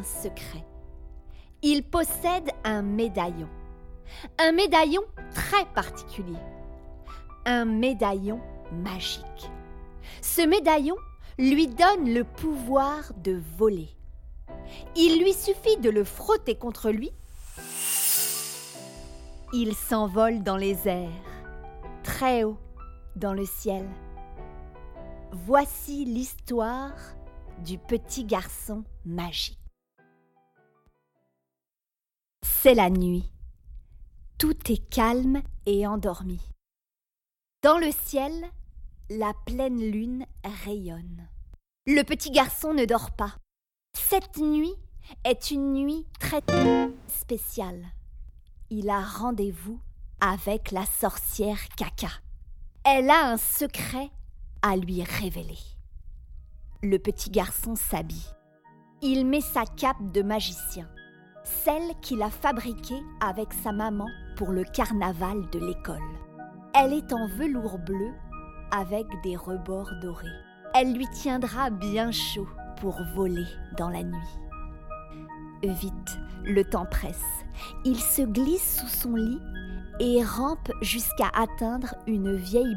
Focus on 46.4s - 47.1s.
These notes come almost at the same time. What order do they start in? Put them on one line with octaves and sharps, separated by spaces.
D5 F4 C4 G#4 A#4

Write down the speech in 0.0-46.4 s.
secret. Il possède un médaillon. Un médaillon très particulier. Un médaillon magique. Ce médaillon lui donne le pouvoir de voler. Il lui suffit de le frotter contre lui. Il s'envole dans les airs, très haut dans le ciel. Voici l'histoire du petit garçon magique. C'est la nuit. Tout est calme et endormi. Dans le ciel, la pleine lune rayonne. Le petit garçon ne dort pas. Cette nuit est une nuit très